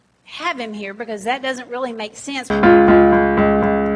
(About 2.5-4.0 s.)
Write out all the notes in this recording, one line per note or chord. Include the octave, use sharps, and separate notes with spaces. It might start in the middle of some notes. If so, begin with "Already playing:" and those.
Already playing: C#2
C#2 F4
C#2 F4
C#2
C#2
C#2